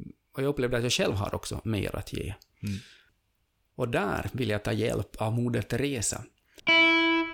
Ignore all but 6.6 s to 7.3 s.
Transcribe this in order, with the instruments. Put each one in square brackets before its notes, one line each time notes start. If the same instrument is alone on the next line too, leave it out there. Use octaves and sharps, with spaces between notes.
[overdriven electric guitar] E4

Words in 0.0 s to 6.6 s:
Och jag upplevde att jag själv har också mer att ge. Mm. Och där vill jag ta hjälp av Moder Teresa.